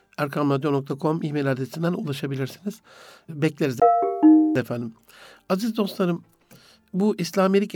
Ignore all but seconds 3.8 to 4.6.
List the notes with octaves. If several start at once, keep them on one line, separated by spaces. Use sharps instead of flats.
A#4 F5
G4
D#4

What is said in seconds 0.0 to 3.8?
erkanradyo.com e-mail adresinden ulaşabilirsiniz. Bekleriz